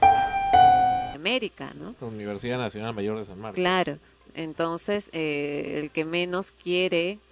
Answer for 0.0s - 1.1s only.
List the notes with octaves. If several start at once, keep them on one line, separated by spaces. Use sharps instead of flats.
G5
F#5